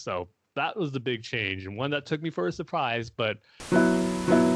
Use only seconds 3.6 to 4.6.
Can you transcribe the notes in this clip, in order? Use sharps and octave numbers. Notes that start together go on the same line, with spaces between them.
F#3 B3 E4
F#3 B3 E4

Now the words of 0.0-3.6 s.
So that was the big change and one that took me for a surprise. But